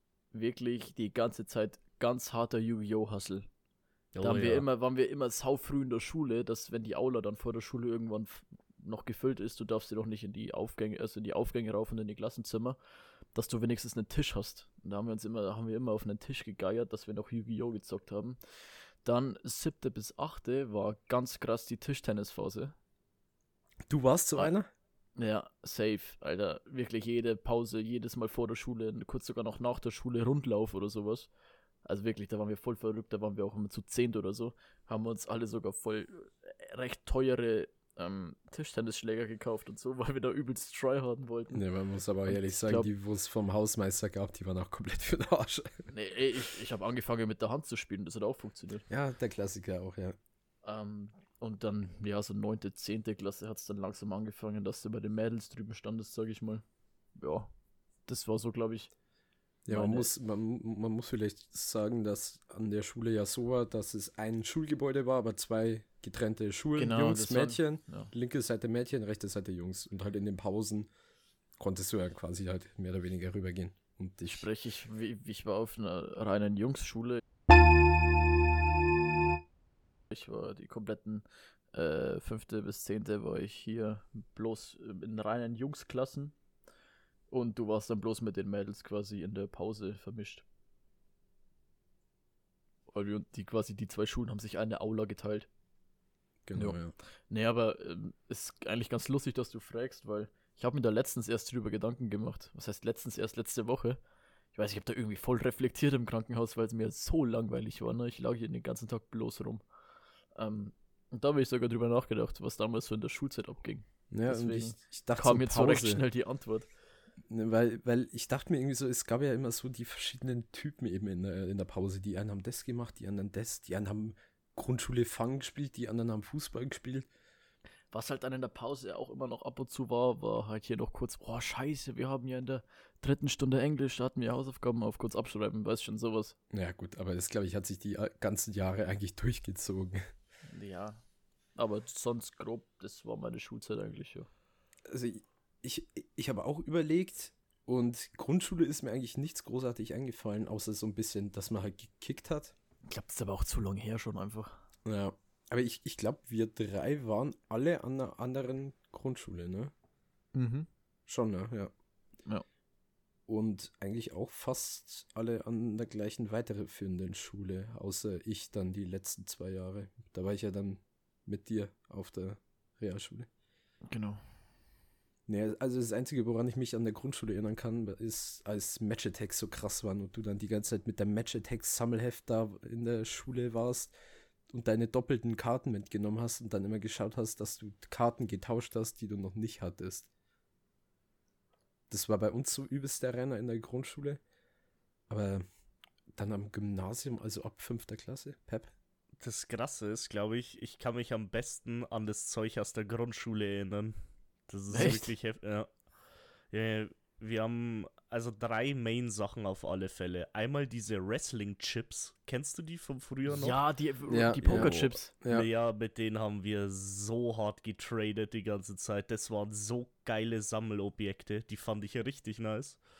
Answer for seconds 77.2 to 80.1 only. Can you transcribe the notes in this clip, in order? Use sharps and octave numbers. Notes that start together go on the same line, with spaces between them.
D#2 F4 A5 D#7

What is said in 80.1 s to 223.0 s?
Ich war die kompletten äh, fünfte bis zehnte war ich hier bloß in reinen Jungsklassen. Und du warst dann bloß mit den Mädels quasi in der Pause vermischt. Weil wir, die quasi die zwei Schulen haben sich eine Aula geteilt. Genau, Ja. ja. Nee, aber ähm, ist eigentlich ganz lustig, dass du fragst, weil ich habe mir da letztens erst drüber Gedanken gemacht. Was heißt letztens erst letzte Woche? Ich weiß, ich habe da irgendwie voll reflektiert im Krankenhaus, weil es mir so langweilig war. Ne? Ich lag hier den ganzen Tag bloß rum. Ähm, und da habe ich sogar drüber nachgedacht, was damals so in der Schulzeit abging. Ja, und Deswegen ich, ich dachte Kam so jetzt so recht schnell die Antwort. Ne, weil, weil ich dachte mir irgendwie so, es gab ja immer so die verschiedenen Typen eben in der, in der Pause. Die einen haben das gemacht, die anderen das, die einen haben Grundschule Fang gespielt, die anderen haben Fußball gespielt. Was halt dann in der Pause auch immer noch ab und zu war, war halt hier noch kurz, oh scheiße, wir haben ja in der dritten Stunde Englisch, da hatten wir Hausaufgaben auf kurz abschreiben, weißt schon, sowas. Ja gut, aber das glaube ich hat sich die äh, ganzen Jahre eigentlich durchgezogen. Ja. Aber sonst grob, das war meine Schulzeit eigentlich, ja. Also ich, ich, ich habe auch überlegt und Grundschule ist mir eigentlich nichts großartig eingefallen, außer so ein bisschen, dass man halt gekickt hat. Ich glaube, das ist aber auch zu lange her schon einfach. Ja. Aber ich, ich glaube, wir drei waren alle an einer anderen Grundschule, ne? Mhm. Schon, ne? Ja. Ja. Und eigentlich auch fast alle an der gleichen weiterführenden Schule, außer ich dann die letzten zwei Jahre. Da war ich ja dann mit dir auf der Realschule. Genau. Nee, also das Einzige, woran ich mich an der Grundschule erinnern kann, ist, als Match Attacks so krass waren und du dann die ganze Zeit mit deinem Match Attacks Sammelheft da in der Schule warst und deine doppelten Karten mitgenommen hast und dann immer geschaut hast, dass du Karten getauscht hast, die du noch nicht hattest. Das war bei uns so übelst der Renner in der Grundschule. Aber dann am Gymnasium, also ab fünfter Klasse, Pep. Das Krasse ist, glaube ich, ich kann mich am besten an das Zeug aus der Grundschule erinnern. Das ist Echt? wirklich heftig. Ja. ja. Wir haben also drei Main-Sachen auf alle Fälle. Einmal diese Wrestling-Chips. Kennst du die von früher noch? Ja, die, Ja, die. Pokerchips. Ja. Ja. mit denen haben wir so hart getradet die ganze Zeit. Das waren so geile Sammelobjekte. Die fand ich richtig nice.